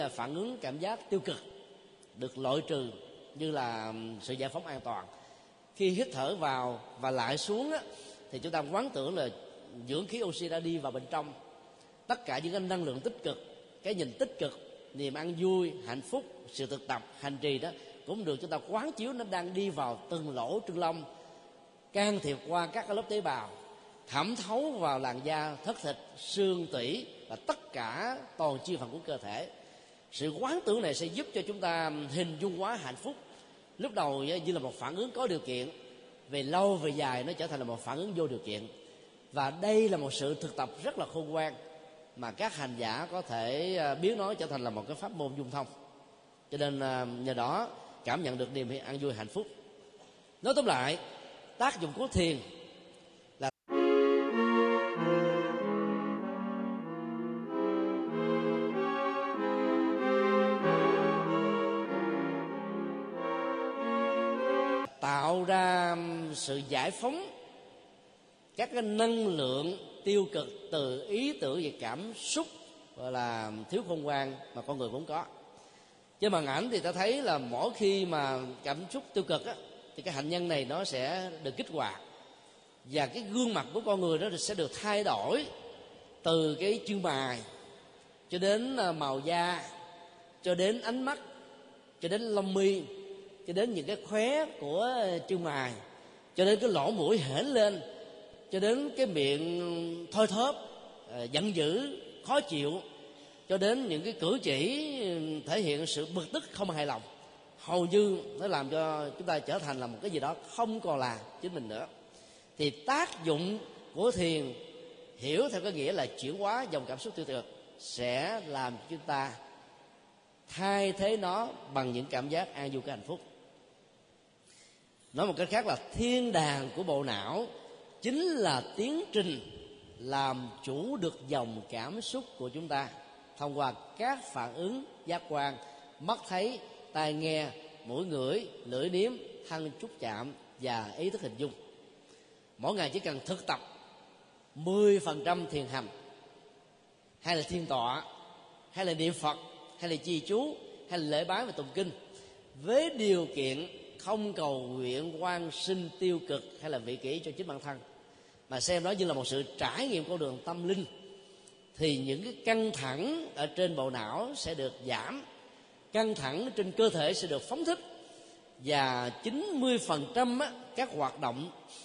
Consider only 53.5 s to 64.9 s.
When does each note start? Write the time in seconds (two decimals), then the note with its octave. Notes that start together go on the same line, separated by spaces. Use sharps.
53.71 C#4 F4 G#4
54.33 A#3 F4 A#4 C#5
54.96 E3 A#3 F4 C5
55.59 E3 G#3 C#4
56.22 G3 A#3 C#4
56.84 E3 A#3 F4
57.47 G3 C4 E4 G#4
58.10 E3 A#3 E4 G#4 C5
58.73 C#4 G4 C#5
59.36 G#3 C4 E4 G#4
59.99 G#3 C4 G4 C5
60.62 E3 G#3 C#4 G4 C#5
61.24 G#3 E4 A#4 C#5
61.87 E3 G3 C#4 F4 A#4
62.50 F3 G#3 C#4 G4
63.13 C4 E4 A#4 C#5
63.76 A#3 C#4 F4 A#4 C#5
64.38 C#4 G4 C5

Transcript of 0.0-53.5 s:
à, phản ứng cảm giác tiêu cực được loại trừ như là sự giải phóng an toàn. Khi hít thở vào và lại xuống á, thì chúng ta quán tưởng là dưỡng khí oxy đã đi vào bên trong. Tất cả những cái năng lượng tích cực cái nhìn tích cực niềm ăn vui, hạnh phúc, sự thực tập, hành trì đó cũng được chúng ta quán chiếu, nó đang đi vào từng lỗ trương lông can thiệp qua các lớp tế bào, thẩm thấu vào làn da, thất thịt, xương, tủy và tất cả toàn chi phần của cơ thể. Sự quán tưởng này sẽ giúp cho chúng ta hình dung hóa hạnh phúc. Lúc đầu như là một phản ứng có điều kiện, về lâu, về dài, nó trở thành là một phản ứng vô điều kiện. Và đây là một sự thực tập rất là khôn ngoan mà các hành giả có thể ờ, biến nó trở thành là một cái pháp môn dung thông. Cho nên ờ, nhờ đó cảm nhận được niềm an vui hạnh phúc. Nói tóm lại tác dụng của thiền là